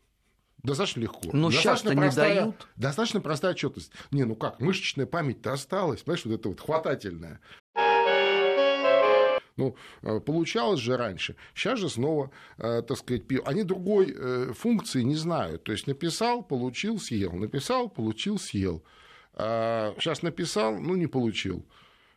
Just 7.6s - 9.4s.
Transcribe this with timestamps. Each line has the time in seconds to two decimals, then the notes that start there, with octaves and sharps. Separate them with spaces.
7.77 G3 A#4 G#5
8.06 G3 C#5 F#5
8.57 C#4
8.83 C5 E5
9.02 G#4 C5 D5